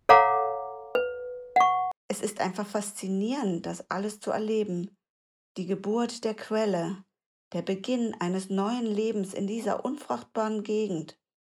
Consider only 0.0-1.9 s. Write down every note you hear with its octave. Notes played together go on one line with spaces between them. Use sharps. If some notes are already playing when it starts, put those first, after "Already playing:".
A4 C#5 F5 F#5 A#5 D6
B4
F#5 C#6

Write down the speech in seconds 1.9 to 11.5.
Es ist einfach faszinierend, das alles zu erleben. Die Geburt der Quelle, der Beginn eines neuen Lebens in dieser unfruchtbaren Gegend.